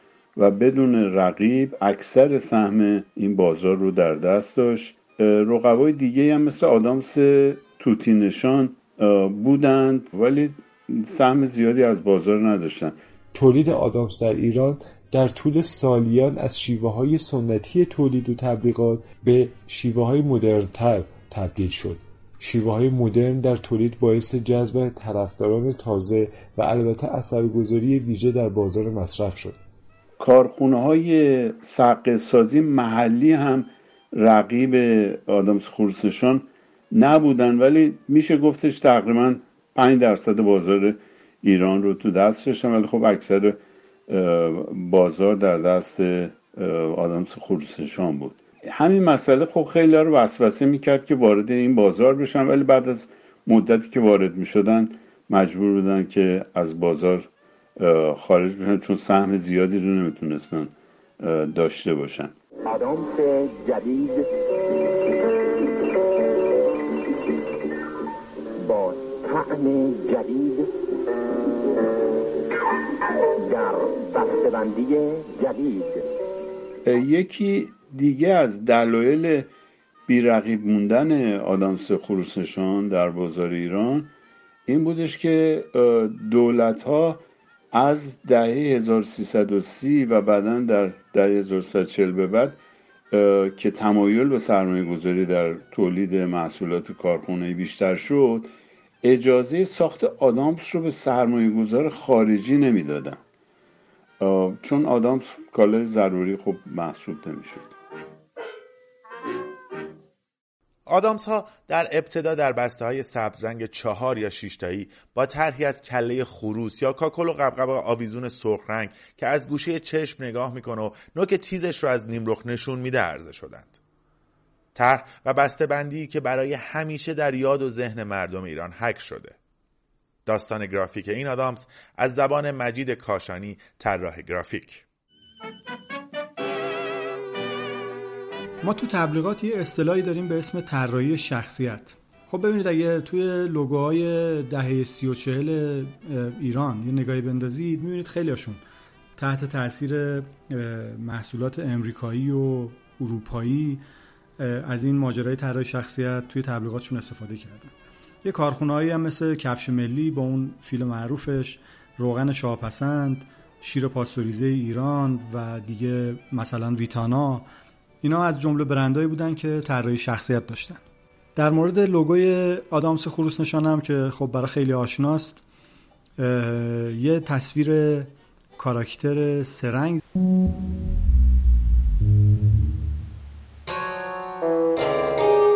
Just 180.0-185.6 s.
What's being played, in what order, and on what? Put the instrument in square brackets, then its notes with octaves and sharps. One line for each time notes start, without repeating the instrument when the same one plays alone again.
[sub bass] F#3
D#2
D1
B1
A#1
A#1
G1
G#2
G#2
D2
[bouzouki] F3 F#3 C#5
[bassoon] E3
[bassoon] C#2 [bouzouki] D3 D#3 C4
[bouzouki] D#4 G4 [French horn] G#4